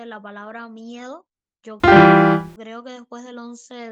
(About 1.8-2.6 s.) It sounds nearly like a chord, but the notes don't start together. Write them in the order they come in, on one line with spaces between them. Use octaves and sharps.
F4 G4 G3 E3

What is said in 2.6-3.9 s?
creo que después del 11